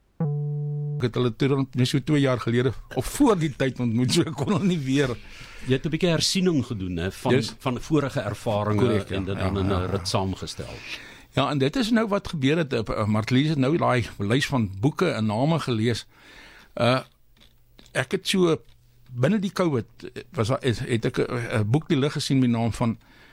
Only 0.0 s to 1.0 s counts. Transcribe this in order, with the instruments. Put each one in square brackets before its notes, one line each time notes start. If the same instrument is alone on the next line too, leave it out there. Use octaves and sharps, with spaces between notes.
[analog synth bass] E3
D3